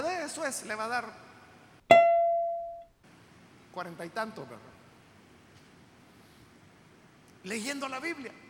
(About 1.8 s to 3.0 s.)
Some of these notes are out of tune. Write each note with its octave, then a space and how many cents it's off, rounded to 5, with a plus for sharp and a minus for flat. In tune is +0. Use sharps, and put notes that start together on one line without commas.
F5 -45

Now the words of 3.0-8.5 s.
cuarenta y tantos, ¿verdad? Leyendo la Biblia